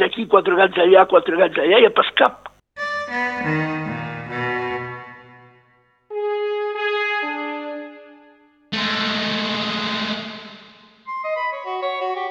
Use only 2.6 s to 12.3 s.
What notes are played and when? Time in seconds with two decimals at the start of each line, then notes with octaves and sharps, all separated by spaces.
2.78 D5
3.11 B3
3.44 D#3
3.86 A#2
4.29 B2
6.12 G#4
6.74 G#4
7.23 D4
8.73 G#3 A3
11.07 C6
11.24 D#5
11.36 B5
11.52 C#5
11.65 F#4
11.82 C#5
12.01 F#4
12.16 G4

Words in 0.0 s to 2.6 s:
aquí, quatre gats allà, quatre gats allà, hi ha pas cap,